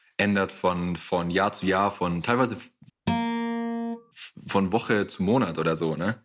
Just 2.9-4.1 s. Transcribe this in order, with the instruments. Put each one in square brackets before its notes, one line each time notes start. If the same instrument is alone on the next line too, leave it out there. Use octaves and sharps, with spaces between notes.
[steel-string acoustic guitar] A#3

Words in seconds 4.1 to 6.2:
von Woche zu Monat oder so. Ne?